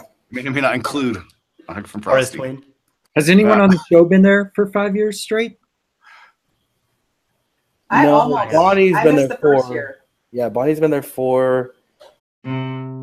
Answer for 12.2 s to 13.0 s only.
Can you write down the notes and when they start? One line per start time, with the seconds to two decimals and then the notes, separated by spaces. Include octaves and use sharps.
12.45 C3